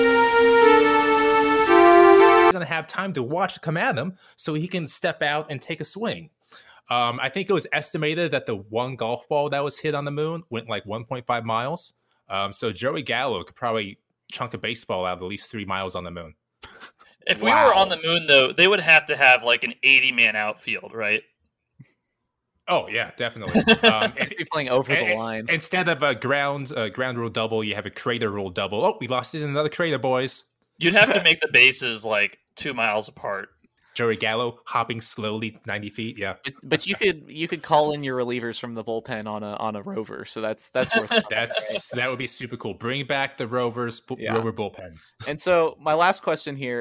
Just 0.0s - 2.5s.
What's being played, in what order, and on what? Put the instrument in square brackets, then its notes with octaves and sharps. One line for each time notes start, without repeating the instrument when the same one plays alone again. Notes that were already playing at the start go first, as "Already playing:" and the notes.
Already playing: [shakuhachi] C4 [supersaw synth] A#4
[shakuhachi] D4 [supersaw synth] A4
[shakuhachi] F4 [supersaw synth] G4
[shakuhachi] F4 [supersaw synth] A4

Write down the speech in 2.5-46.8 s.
going to have time to watch it come at him, so he can step out and take a swing. Um, I think it was estimated that the one golf ball that was hit on the moon went like 1.5 miles. Um, so Joey Gallo could probably chunk a baseball out of at least three miles on the moon. If we were on the moon, though, they would have to have like an 80 man outfield, right? Oh yeah, definitely. Um, if- Be playing over the and- line. instead of a ground uh, ground rule double, you have a crater rule double. Oh, we lost it in another crater, boys. You'd have to make the bases like two miles apart. Joey Gallo hopping slowly 90 feet. Yeah. But, but you could you could call in your relievers from the bullpen on a on a rover. So that's that's worth. something. That's that would be super cool. Bring back the Rovers bu- Yeah. Rover bullpens. And so my last question here